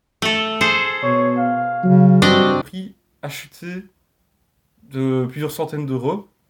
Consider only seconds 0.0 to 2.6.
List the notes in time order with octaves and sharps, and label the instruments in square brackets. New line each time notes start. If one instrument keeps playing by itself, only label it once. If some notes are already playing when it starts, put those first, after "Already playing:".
[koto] A3 A4
G#4 A4 C5
[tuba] B2 [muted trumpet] C#5
[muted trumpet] F5
[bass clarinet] C#3 [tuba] F#3
[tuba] G2 [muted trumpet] C4 [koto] D4 D5 D#5 [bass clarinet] F#4